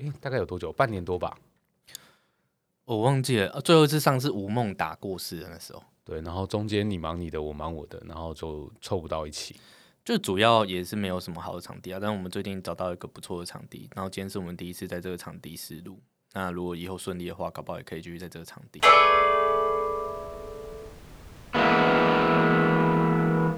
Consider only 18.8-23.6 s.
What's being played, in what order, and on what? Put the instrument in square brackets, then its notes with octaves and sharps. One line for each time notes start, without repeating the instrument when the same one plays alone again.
[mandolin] A3 G#4 B4 D5
[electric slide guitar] E3 G#3 A#3 B3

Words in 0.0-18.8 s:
大概有多久？半年多吧。我忘记了，最后一次上次吴梦打过世的那时候。对，然后中间你忙你的，我忙我的，然后就凑不到一起。就主要也是没有什么好的场地啊，但是我们最近找到一个不错的场地，然后今天是我们第一次在这个场地试录。那如果以后顺利的话，搞不好也可以继续在这个场地。